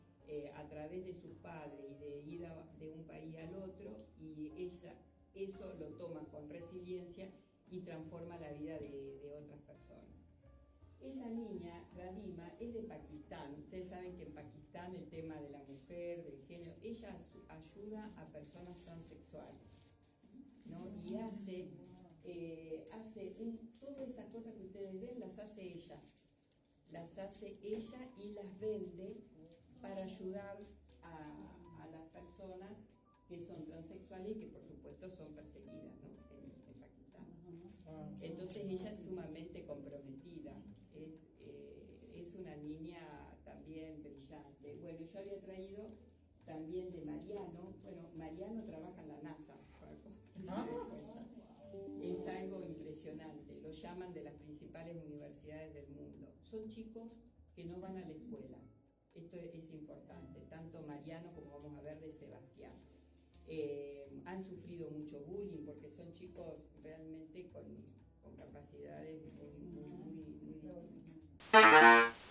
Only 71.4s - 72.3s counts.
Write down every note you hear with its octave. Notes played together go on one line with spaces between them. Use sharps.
A3
A2
D#3
A#2